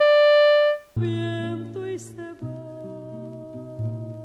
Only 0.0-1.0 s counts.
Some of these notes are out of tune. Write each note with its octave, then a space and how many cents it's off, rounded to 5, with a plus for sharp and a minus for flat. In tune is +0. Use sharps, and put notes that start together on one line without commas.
D5 +10